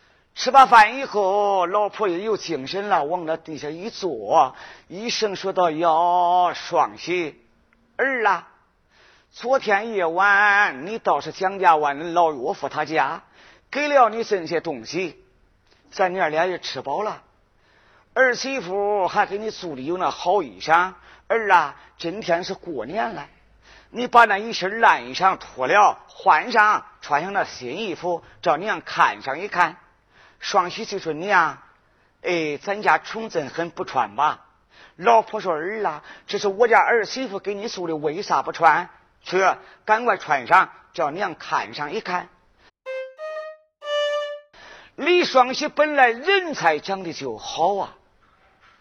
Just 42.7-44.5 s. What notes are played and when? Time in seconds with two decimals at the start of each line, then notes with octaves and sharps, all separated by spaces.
42.86 C5
43.19 D#5
43.84 D5